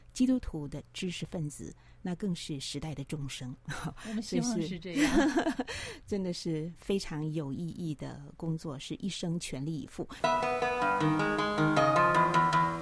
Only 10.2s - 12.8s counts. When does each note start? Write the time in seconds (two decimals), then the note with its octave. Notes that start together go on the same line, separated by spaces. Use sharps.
10.24 B3 E5
10.42 B3
10.62 B3
10.82 G2
11.00 D#3
11.19 G#3
11.38 G#3
11.58 D#3
11.76 C#3 D#5
11.96 F3
12.14 E2
12.34 E2
12.53 E2